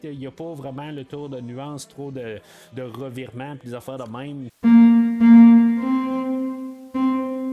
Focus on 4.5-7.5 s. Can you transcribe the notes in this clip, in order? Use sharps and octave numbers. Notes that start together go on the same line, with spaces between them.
A#3
A#3
C4
C4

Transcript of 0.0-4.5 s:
Il n'y a pas vraiment le tour de nuances, trop de, de revirements, puis des affaires de même.